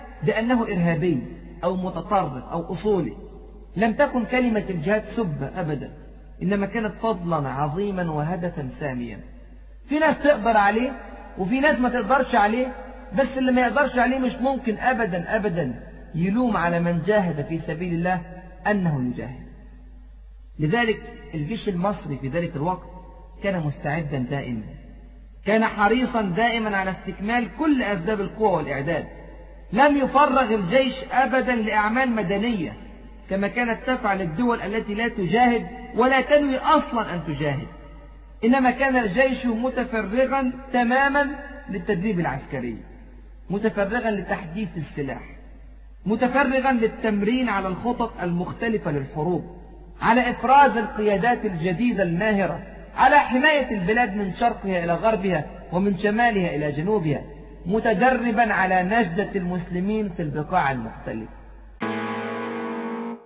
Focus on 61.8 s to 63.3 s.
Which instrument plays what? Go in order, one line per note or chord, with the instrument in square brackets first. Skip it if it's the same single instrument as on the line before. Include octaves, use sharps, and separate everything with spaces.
[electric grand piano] A2 [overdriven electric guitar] A#3 G#4